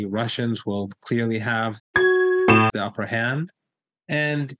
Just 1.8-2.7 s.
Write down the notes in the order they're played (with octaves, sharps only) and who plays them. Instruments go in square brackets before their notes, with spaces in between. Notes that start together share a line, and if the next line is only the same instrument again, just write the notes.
[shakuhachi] F#4 [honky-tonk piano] G#6
[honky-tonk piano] A2 E7